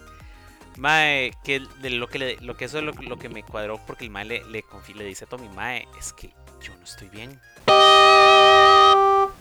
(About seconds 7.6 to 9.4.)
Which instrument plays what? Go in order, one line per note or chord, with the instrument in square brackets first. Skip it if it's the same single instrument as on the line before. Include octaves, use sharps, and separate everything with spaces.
[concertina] G4 [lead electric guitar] D#5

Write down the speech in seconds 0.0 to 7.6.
Mae, que de lo que lo que eso es lo, que me cuadró porque el mae le, le, le dice a Tommy, Mae, es que yo no estoy bien.